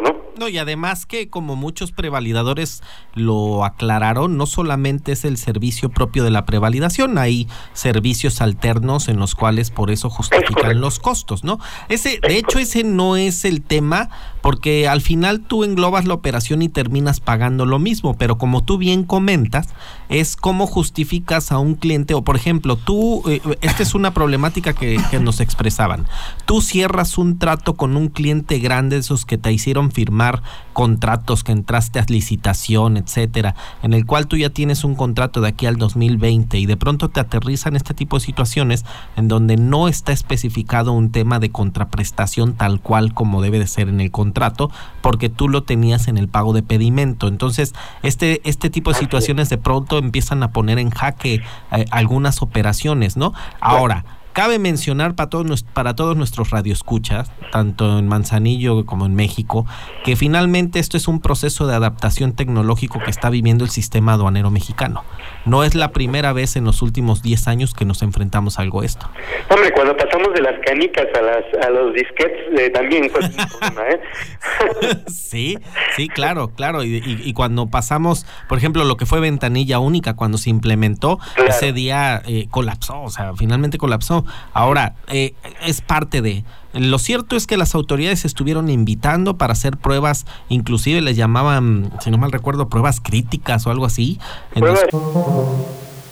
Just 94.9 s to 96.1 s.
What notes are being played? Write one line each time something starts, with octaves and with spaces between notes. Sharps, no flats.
D#3
F3
C#3
C3